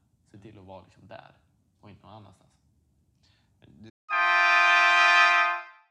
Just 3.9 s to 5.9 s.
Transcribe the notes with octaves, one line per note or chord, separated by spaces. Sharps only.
F4 E5 G5 A5 D#6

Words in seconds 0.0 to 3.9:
Se till att vara liksom där och inte någon annanstans. Det,